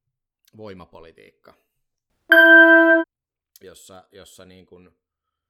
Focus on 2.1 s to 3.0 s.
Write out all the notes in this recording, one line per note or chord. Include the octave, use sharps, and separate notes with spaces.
E4 G6